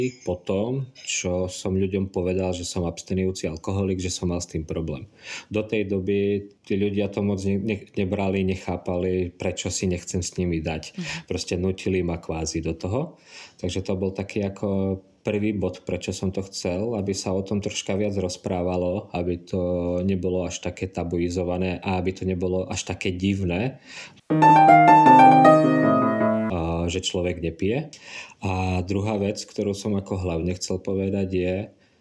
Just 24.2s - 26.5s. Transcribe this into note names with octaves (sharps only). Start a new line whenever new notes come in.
D#3
A5
D#3
G5
D#3 F5
D#3 A5
C3 A5
G5
D#3
G5
D#3 D#5
C3
A2
A2
A2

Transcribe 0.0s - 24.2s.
po tom, čo som ľuďom povedal, že som abstinujúci alkoholik, že som mal s tým problém. Do tej doby tí ľudia to moc ne, ne, nebrali, nechápali, prečo si nechcem s nimi dať. Mhm. Proste nutili ma kvázi do toho. Takže to bol taký ako prvý bod, prečo som to chcel, aby sa o tom troška viac rozprávalo, aby to nebolo až také tabuizované a aby to nebolo až také divné,